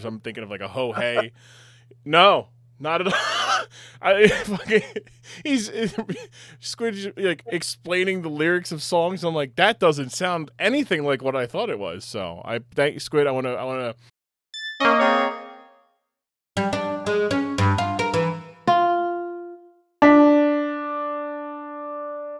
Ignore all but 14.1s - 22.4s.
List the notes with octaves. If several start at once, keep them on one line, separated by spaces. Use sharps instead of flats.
A6
A#3 C#4 D#5
C4 G#4 C#5
G3
D4
G#3
C#4
G2
F4
A#4
E3
F4
D4 B6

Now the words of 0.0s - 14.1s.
I'm thinking of like a ho hey. no, not at all. I fucking he's Squid like explaining the lyrics of songs. I'm like that doesn't sound anything like what I thought it was. So I thank Squid. I want to. I want to.